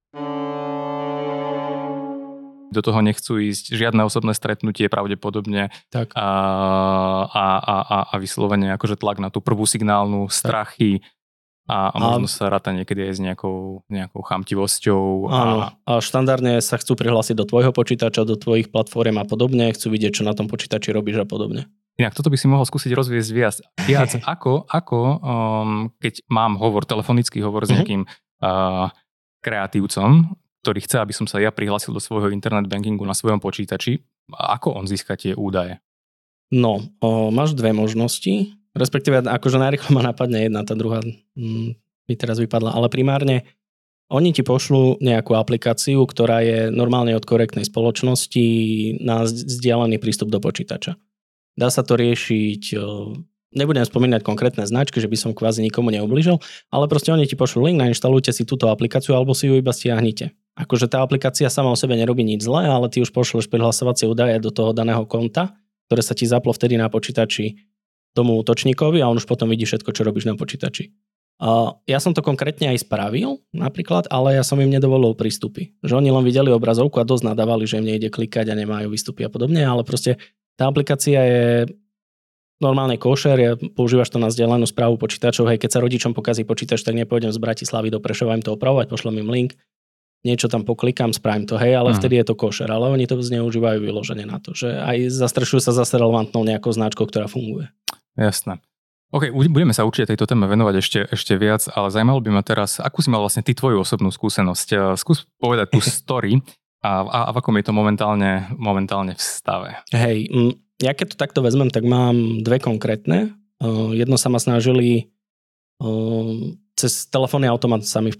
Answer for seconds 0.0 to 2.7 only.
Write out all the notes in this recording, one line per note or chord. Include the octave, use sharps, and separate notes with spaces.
D3 C#4